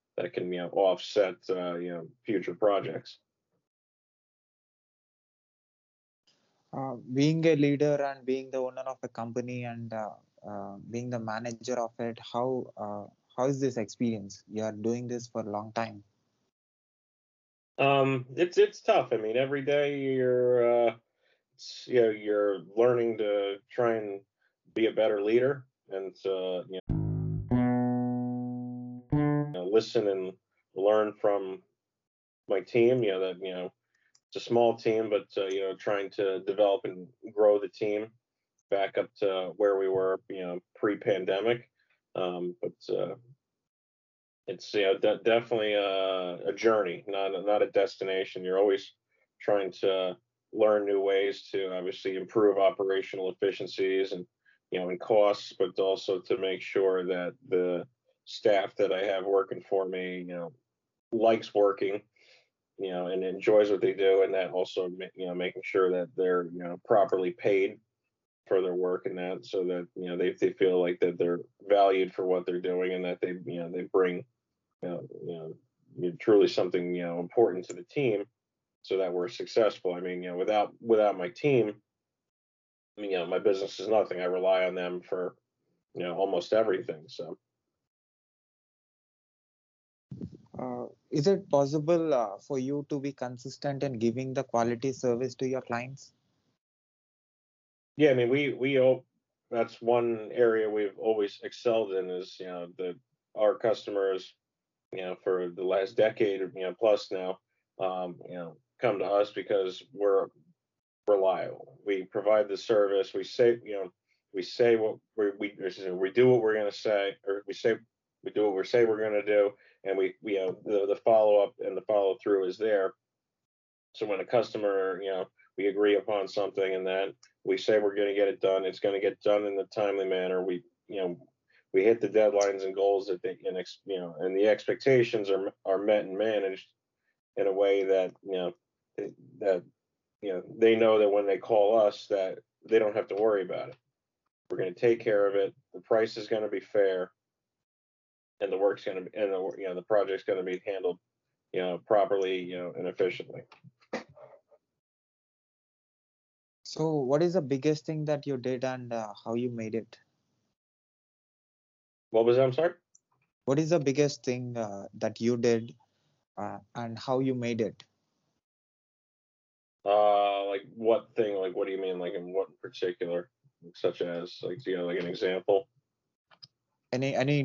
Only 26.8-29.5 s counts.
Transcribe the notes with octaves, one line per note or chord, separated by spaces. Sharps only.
G#1
B2
D3